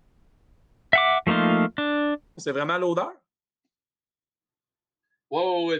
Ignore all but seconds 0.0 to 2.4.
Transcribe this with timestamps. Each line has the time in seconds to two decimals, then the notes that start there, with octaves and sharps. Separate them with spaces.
0.93 E5 F#5 D6
1.27 F3 A3 A#3 D#4 F4
1.78 D4